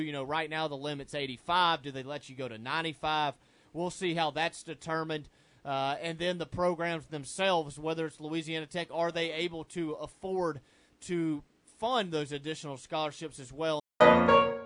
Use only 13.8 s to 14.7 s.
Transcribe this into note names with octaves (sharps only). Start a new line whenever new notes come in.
F2 F3 A#3 C#4 B4 D#5
A#4 C#5